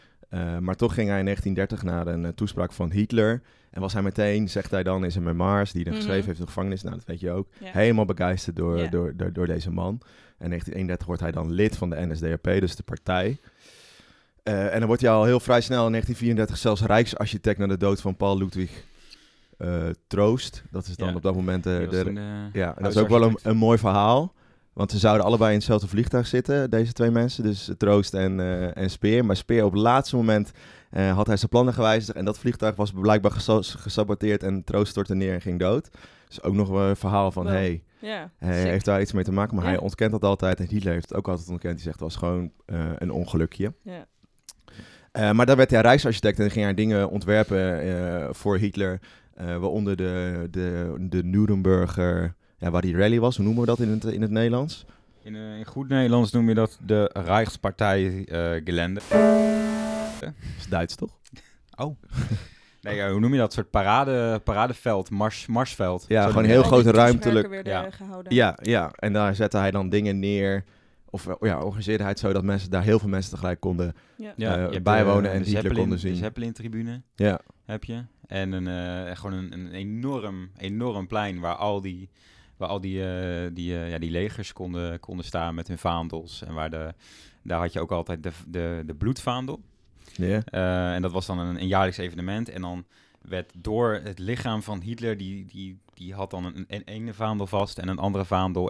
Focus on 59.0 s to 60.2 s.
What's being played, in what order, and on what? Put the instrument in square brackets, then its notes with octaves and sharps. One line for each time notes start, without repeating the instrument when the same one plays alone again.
[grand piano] G#3 A3 D5